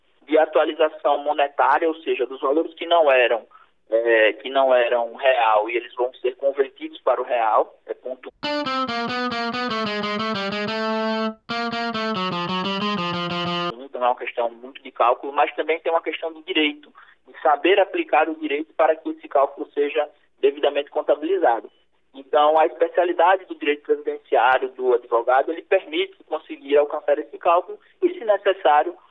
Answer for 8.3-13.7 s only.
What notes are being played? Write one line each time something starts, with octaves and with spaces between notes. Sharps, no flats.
D4
C4
A#3
B3
A#3
B3
A3
G#3
G#3
A3
G3
G#3
A3
A#3
A#3
A3
F#3
F3
F#3
G3
G#3
F3
F3
F3
F3